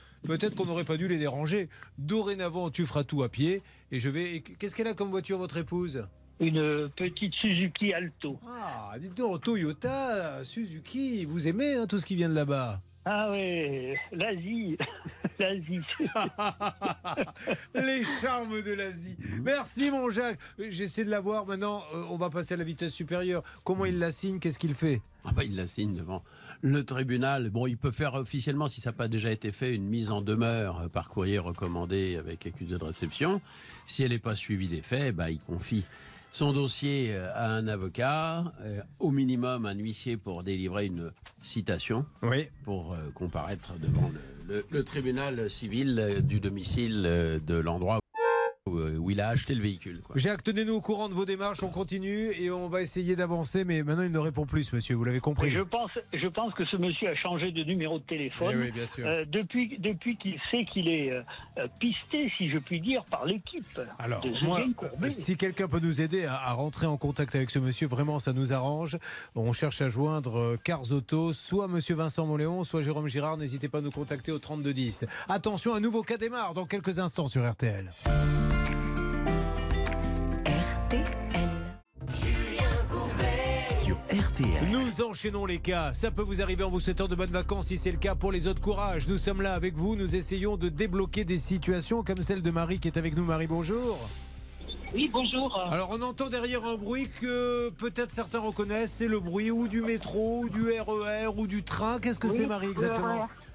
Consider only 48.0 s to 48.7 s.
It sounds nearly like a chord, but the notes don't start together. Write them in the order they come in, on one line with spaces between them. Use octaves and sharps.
A5 A#4 C5 G#5